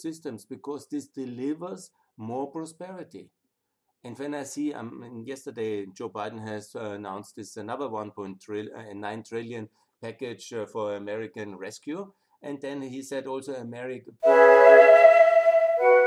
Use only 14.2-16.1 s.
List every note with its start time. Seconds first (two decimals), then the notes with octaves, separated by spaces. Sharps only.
14.23 C#4 G#4 B4 E5
15.77 F#4 B4 F#5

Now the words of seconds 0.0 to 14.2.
systems because this delivers more prosperity. And when I see, um, yesterday Joe Biden has uh, announced this another 1.9 uh, trillion package uh, for American rescue, and then he said also American,